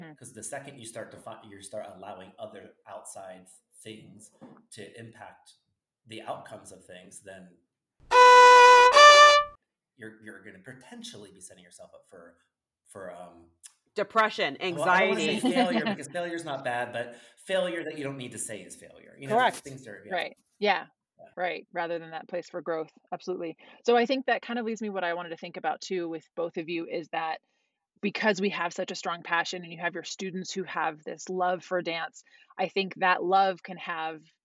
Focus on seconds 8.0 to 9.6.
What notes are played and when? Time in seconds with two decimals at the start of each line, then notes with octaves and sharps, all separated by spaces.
8.13 B4
8.94 D5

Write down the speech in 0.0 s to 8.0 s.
Because the second you start defi- you start allowing other outside things to impact the outcomes of things, then